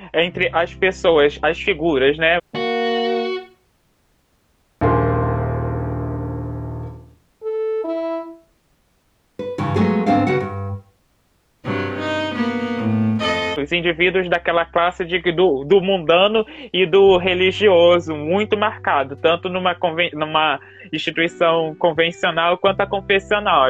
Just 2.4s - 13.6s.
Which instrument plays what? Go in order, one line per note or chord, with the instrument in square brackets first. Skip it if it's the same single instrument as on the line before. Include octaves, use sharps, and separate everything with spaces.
[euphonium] A#3 [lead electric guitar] F#4
[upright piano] D#1 A#1 A#3 G#4 C6
[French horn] A4
E4
[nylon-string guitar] B4
G2 C#3 E3
F3 F#3 G#3 A3 B3 G#4
D2 G#2 B3 C4 D4 F5
C#3 F#4 B4 F#5
G2
[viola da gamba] G2 C3 F#3
D#4
A#3 B3
A2
F2 A4 D#5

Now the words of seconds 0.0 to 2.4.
entre as pessoas, as figuras, né?